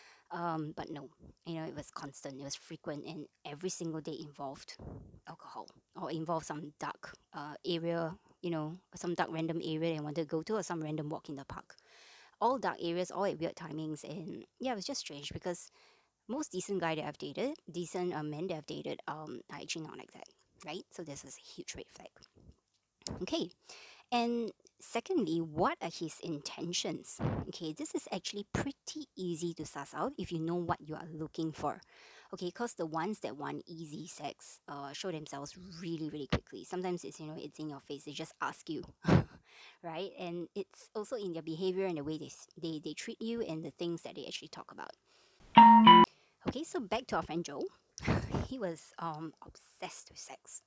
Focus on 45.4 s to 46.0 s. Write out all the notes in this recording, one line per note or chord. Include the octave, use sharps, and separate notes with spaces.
A3 A#5
F3 B5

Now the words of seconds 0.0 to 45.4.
Um, but no, you know, it was constant, it was frequent, and every single day involved alcohol or involved some dark uh, area, you know, some dark random area they wanted to go to, or some random walk in the park. All dark areas, all at weird timings, and yeah, it was just strange because most decent guy that I've dated, decent uh, men that I've dated, um, are actually not like that, right? So this was a huge red flag. Okay, and secondly, what are his intentions? Okay, this is actually pretty easy to suss out if you know what you are looking for. Okay, because the ones that want easy sex uh, show themselves really, really quickly. Sometimes it's, you know, it's in your face, they just ask you, right? And it's also in their behavior and the way they, they, they treat you and the things that they actually talk about.